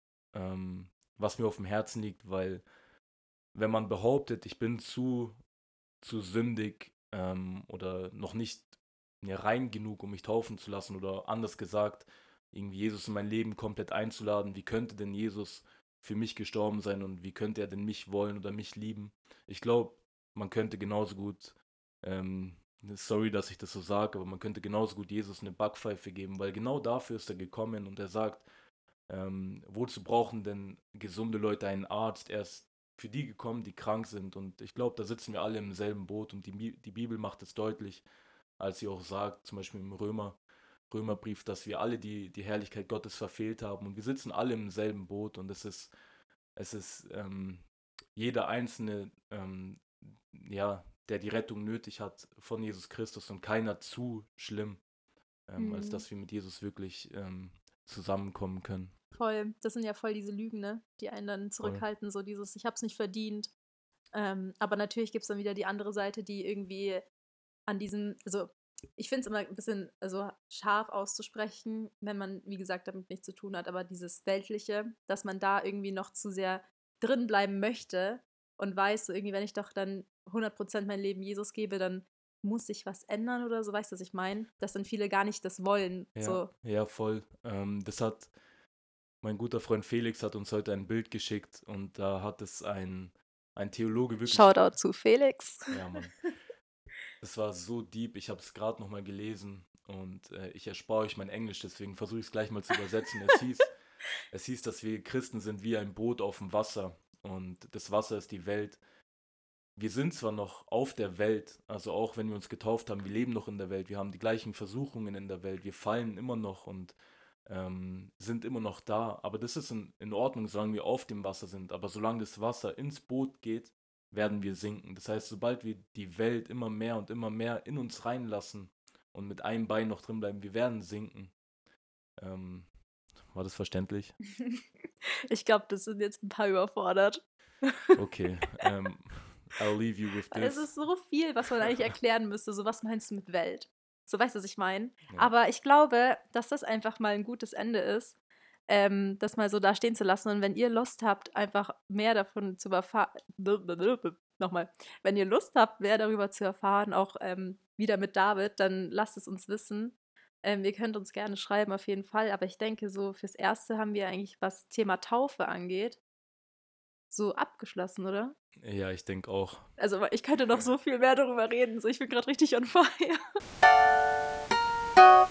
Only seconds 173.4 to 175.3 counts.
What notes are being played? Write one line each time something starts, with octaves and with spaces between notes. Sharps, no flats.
A4 D5 F5 F#5
A#4
F#4 C#5 D#5